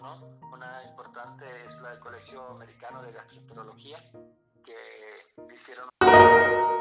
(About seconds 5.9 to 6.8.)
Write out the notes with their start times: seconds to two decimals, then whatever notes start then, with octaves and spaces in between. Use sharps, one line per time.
6.01 F#4
6.07 A#4
6.14 D#5
6.20 A#4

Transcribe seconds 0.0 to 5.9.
no. Una importante es la del Colegio Americano de Gastroenterología, que hicieron